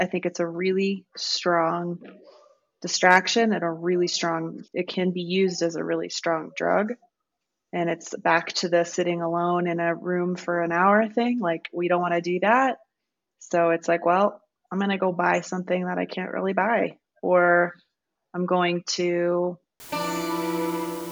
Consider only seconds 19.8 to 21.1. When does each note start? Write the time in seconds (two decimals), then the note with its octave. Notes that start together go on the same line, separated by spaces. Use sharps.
19.92 F3 D4 E4 B4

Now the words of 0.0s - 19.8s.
I think it's a really strong distraction and a really strong. It can be used as a really strong drug and it's back to the sitting alone in a room for an hour thing. Like, we don't want to do that. So it's like, well, I'm going to go buy something that I can't really buy, or I'm going to